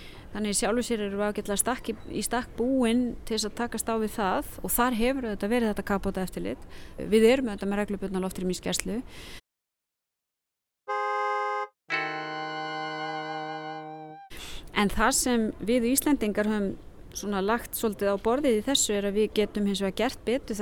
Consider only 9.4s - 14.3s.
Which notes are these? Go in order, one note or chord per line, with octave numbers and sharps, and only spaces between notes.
G#4 C5
D#3 E4 F#4 A4 G5 C6 F#6